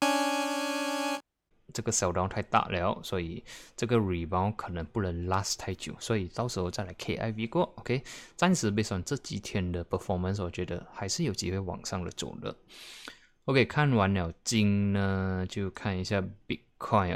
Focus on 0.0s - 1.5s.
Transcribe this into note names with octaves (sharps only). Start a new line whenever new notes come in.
C#4 D4 G#5